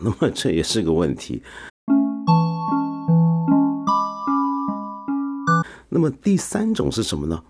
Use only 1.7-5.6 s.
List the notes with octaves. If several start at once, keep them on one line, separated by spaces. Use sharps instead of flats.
A3 C#4
E3 A5 C#6
G#3 C#4
E3
G#3 C#4
G#3 B5 D6
C#4
G#3
C#4
E3 D6 F#6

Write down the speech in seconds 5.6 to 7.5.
那么第三种是什么呢？